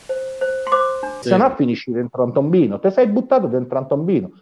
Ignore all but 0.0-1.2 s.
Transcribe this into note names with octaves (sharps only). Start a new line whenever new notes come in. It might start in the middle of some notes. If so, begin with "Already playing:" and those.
C5
C5
C6
C5 D6
D4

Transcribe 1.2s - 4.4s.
se no finisci dentro un tombino. Te sei buttato dentro un tombino.